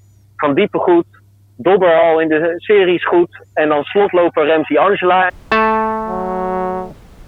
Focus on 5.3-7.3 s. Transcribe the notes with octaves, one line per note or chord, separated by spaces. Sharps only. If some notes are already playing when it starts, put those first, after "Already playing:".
A3 A5
F#3